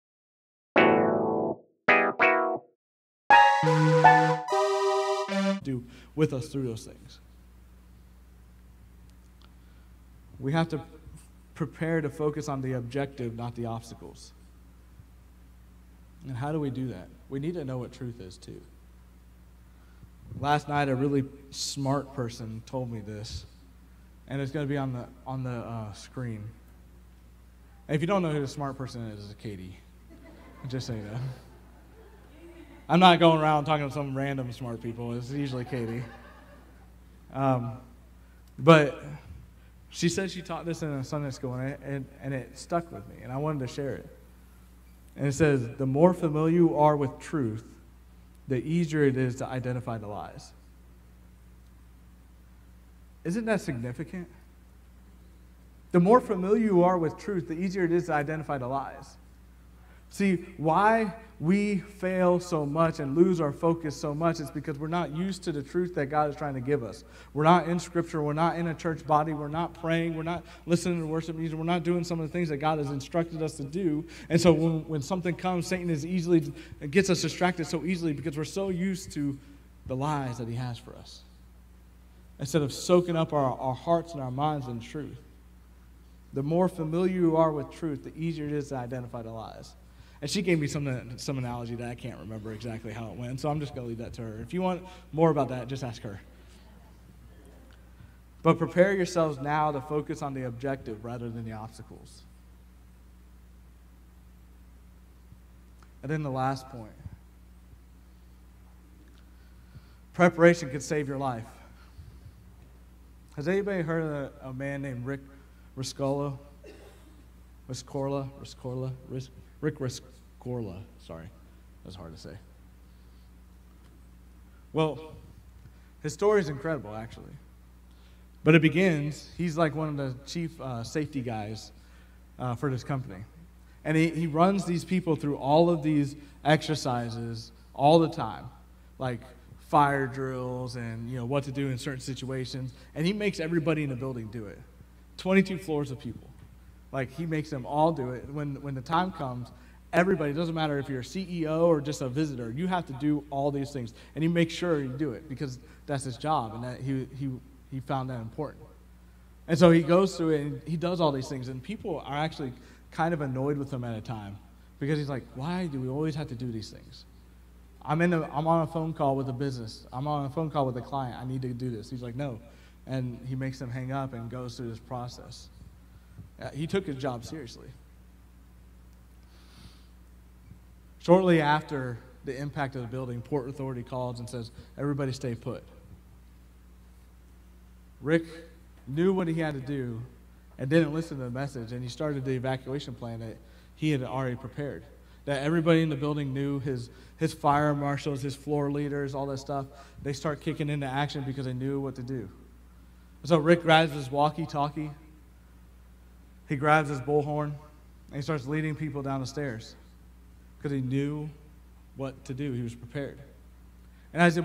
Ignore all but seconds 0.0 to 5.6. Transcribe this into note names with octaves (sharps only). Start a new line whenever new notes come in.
G1 D2 A2 E3 F#4
G3 B3 E4 G#4 D#5
A#3 E4 F#4 B4 E5
C#5 G#5 A#5 B6
D#3 B4
F#5 A5
G4 D#5 B5
G3 D5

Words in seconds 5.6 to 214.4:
do with us through those things. We have to prepare to focus on the objective, not the obstacles. And how do we do that? We need to know what truth is, too. Last night, a really smart person told me this, and it's going to be on the, on the uh, screen. And if you don't know who the smart person is, it's Katie. Just so you know. I'm not going around talking to some random smart people. It's usually Katie. Um, but she said she taught this in a Sunday school, and it, and, and it stuck with me, and I wanted to share it. And it says, The more familiar you are with truth, the easier it is to identify the lies. Isn't that significant? The more familiar you are with truth, the easier it is to identify the lies. See, why we fail so much and lose our focus so much is because we're not used to the truth that God is trying to give us. We're not in Scripture. We're not in a church body. We're not praying. We're not listening to worship music. We're not doing some of the things that God has instructed us to do. And so when, when something comes, Satan is easily gets us distracted so easily because we're so used to the lies that he has for us. Instead of soaking up our, our hearts and our minds in truth. The more familiar you are with truth, the easier it is to identify the lies. And she gave me some, some analogy that I can't remember exactly how it went, so I'm just going to leave that to her. If you want more about that, just ask her. But prepare yourselves now to focus on the objective rather than the obstacles. And then the last point preparation can save your life. Has anybody heard of a, a man named Rick Riscola? Rescorla? Rescorla? Rick Rescorla. Sorry, that's hard to say. Well, his story is incredible, actually. But it begins, he's like one of the chief uh, safety guys uh, for this company. And he, he runs these people through all of these exercises all the time, like fire drills and you know what to do in certain situations. And he makes everybody in the building do it. 22 floors of people. Like he makes them all do it. When, when the time comes, everybody, doesn't matter if you're a CEO or just a visitor, you have to do all these things. And he makes sure you do it because that's his job and that he, he, he found that important. And so he goes through it and he does all these things. And people are actually kind of annoyed with him at a time because he's like, why do we always have to do these things? I'm, in a, I'm on a phone call with a business. I'm on a phone call with a client. I need to do this. He's like, no. And he makes them hang up and goes through this process. Uh, he took his job seriously. Shortly after the impact of the building, Port Authority calls and says, everybody stay put. Rick knew what he had to do and didn't listen to the message, and he started the evacuation plan that he had already prepared. That everybody in the building knew his, his fire marshals, his floor leaders, all that stuff. They start kicking into action because they knew what to do. So Rick grabs his walkie talkie, he grabs his bullhorn, and he starts leading people down the stairs because he knew what to do. He was prepared. And as he's